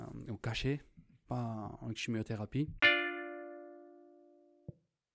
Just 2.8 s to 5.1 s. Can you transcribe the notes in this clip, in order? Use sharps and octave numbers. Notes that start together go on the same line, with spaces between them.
D4 F4 D5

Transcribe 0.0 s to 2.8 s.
euh, au cachet pas en chimiothérapie.